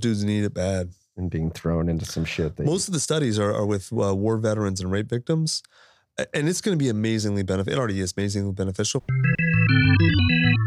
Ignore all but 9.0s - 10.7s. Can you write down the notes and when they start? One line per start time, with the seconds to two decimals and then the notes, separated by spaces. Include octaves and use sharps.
9.09 C3
9.24 E3
9.39 E3
9.54 A2
9.69 D3 C4
9.84 G2
9.99 E3 E4
10.09 D4
10.14 F#2
10.19 B3
10.29 E3
10.44 A2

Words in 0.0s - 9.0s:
dudes need it bad. and being thrown into some shit. Most of the studies are, are with uh, war veterans and rape victims, and it's going to be amazingly benefit. It already is amazingly beneficial